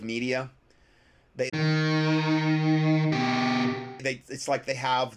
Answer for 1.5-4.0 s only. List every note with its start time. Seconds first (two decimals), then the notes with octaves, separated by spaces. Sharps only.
1.53 D#3
3.12 B2 G4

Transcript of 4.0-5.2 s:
they it's like they have